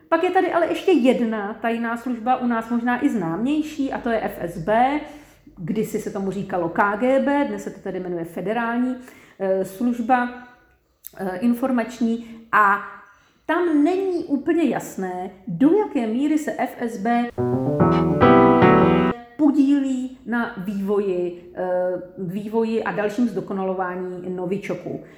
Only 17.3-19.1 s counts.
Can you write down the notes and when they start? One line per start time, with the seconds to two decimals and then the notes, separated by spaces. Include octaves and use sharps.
17.38 B2
17.52 C3
17.66 D3
17.80 E2 E3 F#3
18.10 D3
18.21 C2 C3 B3 E4 G4
18.61 D2 D3 F#3
18.81 E2 E3